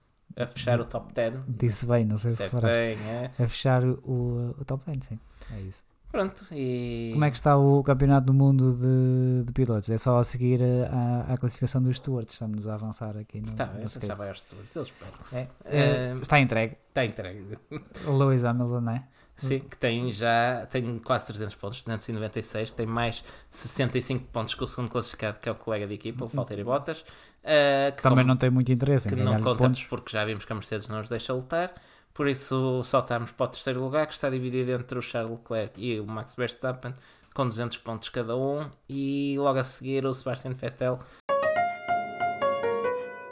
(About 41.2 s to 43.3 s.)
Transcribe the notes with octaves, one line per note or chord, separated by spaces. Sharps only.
C#5
D#5
F5
F5
F5
C#5
A#4
B4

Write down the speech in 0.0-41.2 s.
A fechar o top 10. disse bem, não sei se reparaste. bem, é. A fechar o, o top 10, sim. É isso. Pronto, e. Como é que está o campeonato do mundo de, de pilotos? É só a seguir à, classificação dos stewards. Estamos a avançar aqui no, Está no já vai aos stewards, eles. É, eh, está entregue. Está entregue. O Lewis Hamilton, não é? Sim, que tem já tem quase 300 pontos, 296, tem mais 65 pontos que o segundo classificado, que é o colega de equipa, o Valtteri Bottas, eh, que Também como- não tem muito interesse que em não ganhar conta pontos. porque já vimos que a Mercedes não os deixa lutar. Por isso saltamos para o terceiro lugar, que está dividido entre o Charles Leclerc e o Max Verstappen, com 200 pontos cada um. E logo a seguir o Sebastian Vettel